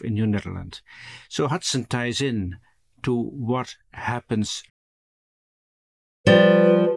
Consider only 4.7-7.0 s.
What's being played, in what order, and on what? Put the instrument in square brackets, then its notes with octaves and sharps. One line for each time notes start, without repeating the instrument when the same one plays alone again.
[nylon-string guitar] F3 G3 [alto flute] B4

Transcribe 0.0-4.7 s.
in New Netherland. So Hudson ties in to what happens